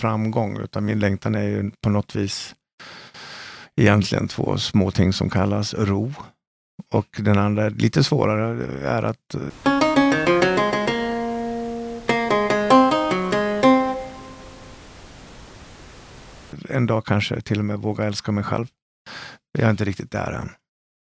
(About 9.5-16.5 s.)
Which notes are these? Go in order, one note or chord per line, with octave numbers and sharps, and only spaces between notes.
C#4
D#4
C#4
D#3
F3
F#3
G#3
G#3
A#3
A#3
G#3
G#3
C4
D#4
F#3
G#3
C4